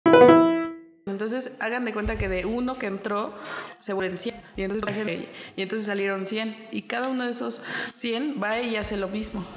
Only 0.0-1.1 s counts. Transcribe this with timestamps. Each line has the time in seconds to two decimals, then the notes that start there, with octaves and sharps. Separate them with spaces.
0.06 E4
0.13 B4
0.21 B3
0.28 E4